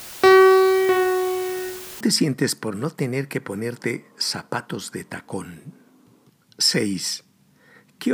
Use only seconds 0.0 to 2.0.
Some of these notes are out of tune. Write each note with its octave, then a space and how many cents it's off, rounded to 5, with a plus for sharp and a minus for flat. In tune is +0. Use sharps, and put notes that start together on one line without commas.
F#4 +40
F#4 -5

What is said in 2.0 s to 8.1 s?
te sientes por no tener que ponerte zapatos de tacón? 6. ¿Qué